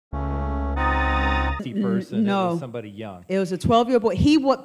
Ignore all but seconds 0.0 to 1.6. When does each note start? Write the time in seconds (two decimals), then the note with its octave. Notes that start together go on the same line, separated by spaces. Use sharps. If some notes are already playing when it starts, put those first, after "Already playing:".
0.13 C#2 A3 C#4
0.76 C4 D#4 F#5 A#5 D#6 A6